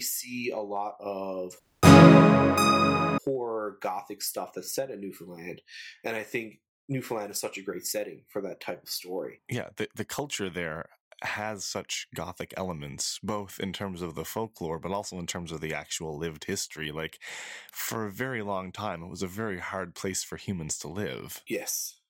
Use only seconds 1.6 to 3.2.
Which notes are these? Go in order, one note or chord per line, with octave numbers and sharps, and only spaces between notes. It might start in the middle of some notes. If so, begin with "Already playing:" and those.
F#2 C#3 E3 G#3 C#4 D#6
D#6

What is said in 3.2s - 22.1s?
horror gothic stuff that's set in Newfoundland, and I think Newfoundland is such a great setting for that type of story. Yeah, the the culture there has such gothic elements, both in terms of the folklore, but also in terms of the actual lived history. Like, for a very long time, it was a very hard place for humans to live, Yes.